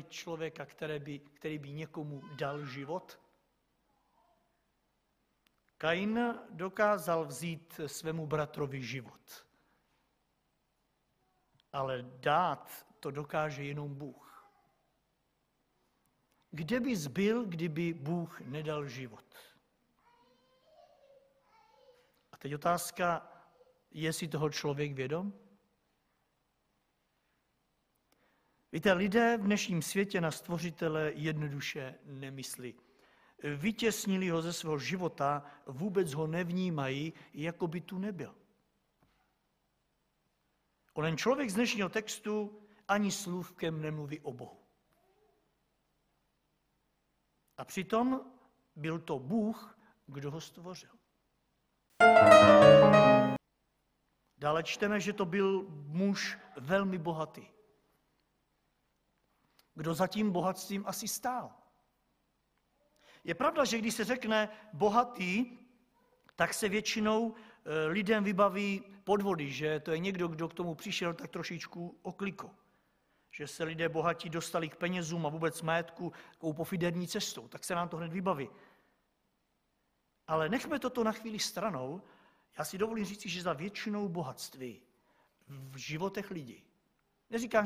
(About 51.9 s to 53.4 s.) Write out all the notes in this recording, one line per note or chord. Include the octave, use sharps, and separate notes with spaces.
A3 F5
E5
G#2
E5
D#5
G#2
D5
D2 C#5
G#3
D#5
C3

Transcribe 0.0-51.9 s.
člověka, který by, který by někomu dal život? Kain dokázal vzít svému bratrovi život. Ale dát to dokáže jenom Bůh. Kde by zbyl, kdyby Bůh nedal život? A teď otázka, je si toho člověk vědom? Víte, lidé v dnešním světě na stvořitele jednoduše nemyslí. Vytěsnili ho ze svého života, vůbec ho nevnímají, jako by tu nebyl. Onen člověk z dnešního textu ani slůvkem nemluví o Bohu. A přitom byl to Bůh, kdo ho stvořil.